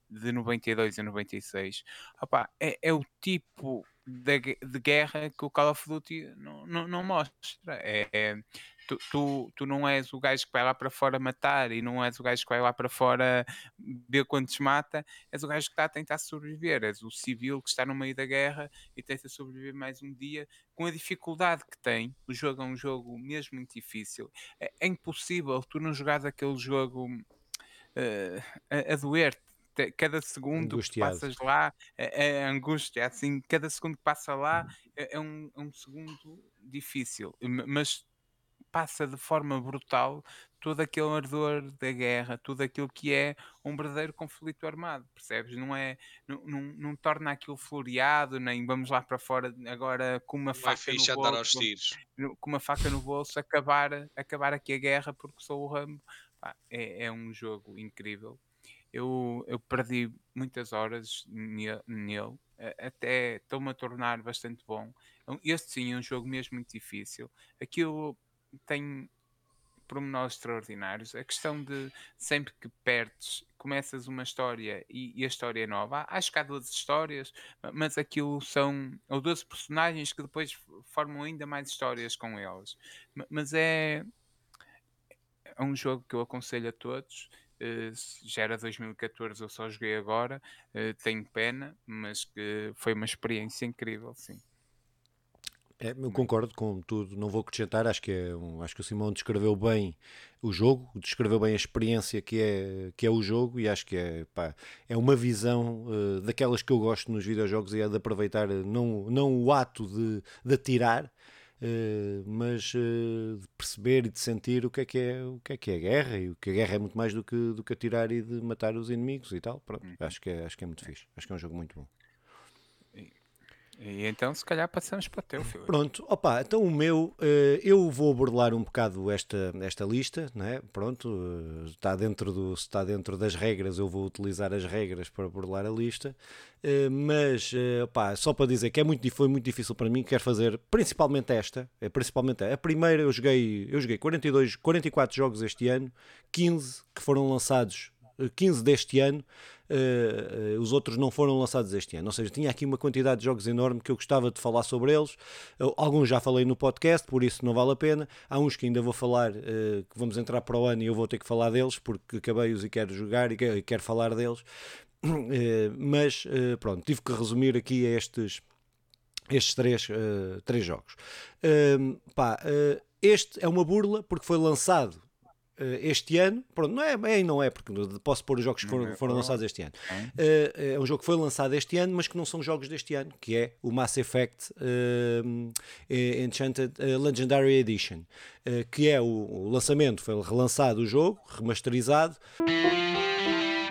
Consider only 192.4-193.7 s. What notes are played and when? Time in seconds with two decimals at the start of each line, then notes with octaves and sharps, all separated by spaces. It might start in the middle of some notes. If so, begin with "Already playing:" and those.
Already playing: E4
192.49 E3
192.64 F4
192.72 F3
192.94 F3 G4
193.18 G3
193.26 E4
193.32 F3
193.41 G3